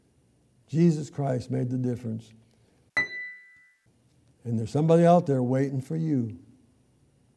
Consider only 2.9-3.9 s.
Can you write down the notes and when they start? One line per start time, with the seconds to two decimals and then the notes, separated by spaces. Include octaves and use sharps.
2.97 B6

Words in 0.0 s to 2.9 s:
Jesus Christ made the difference.